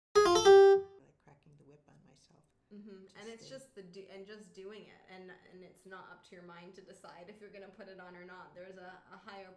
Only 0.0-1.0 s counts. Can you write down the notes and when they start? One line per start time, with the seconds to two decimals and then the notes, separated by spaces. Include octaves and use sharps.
0.16 G#4
0.26 F4
0.35 A4
0.45 G4